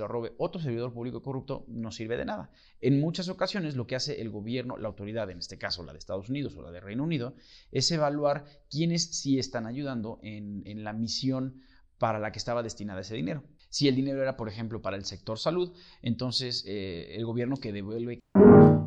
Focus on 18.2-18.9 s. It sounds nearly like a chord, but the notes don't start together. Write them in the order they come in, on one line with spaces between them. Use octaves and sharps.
G2 G#3 A#3 A#2 D#3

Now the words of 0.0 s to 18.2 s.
lo robe otro servidor público corrupto, no sirve de nada. En muchas ocasiones lo que hace el gobierno, la autoridad, en este caso la de Estados Unidos o la de Reino Unido, es evaluar quiénes sí están ayudando en, en la misión para la que estaba destinada ese dinero. Si el dinero era, por ejemplo, para el sector salud, entonces eh, el gobierno que devuelve,